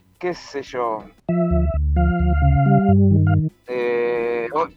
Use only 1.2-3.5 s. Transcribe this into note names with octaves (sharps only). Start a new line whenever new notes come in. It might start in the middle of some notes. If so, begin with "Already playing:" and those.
F3 E5
D2
D2
F3 F5
D2
C#3
G3
G2
D#3
F5